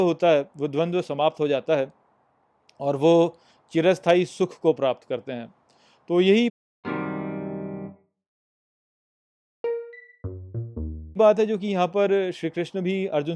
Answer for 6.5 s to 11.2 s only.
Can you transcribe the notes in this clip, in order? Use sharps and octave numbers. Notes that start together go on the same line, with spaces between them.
F#2 C3 D#3 G3
A#4
B6
F#2
A#2
D#2